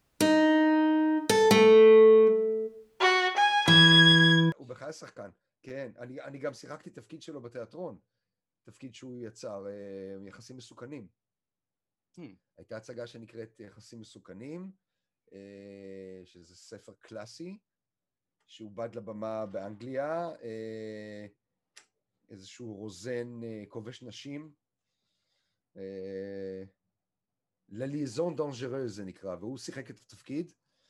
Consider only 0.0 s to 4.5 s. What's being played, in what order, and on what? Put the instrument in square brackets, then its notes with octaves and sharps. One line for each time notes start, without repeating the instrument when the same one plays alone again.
[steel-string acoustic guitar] D#4
A4
A3
[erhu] F#4
G#5
[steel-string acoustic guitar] E3 [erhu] G#6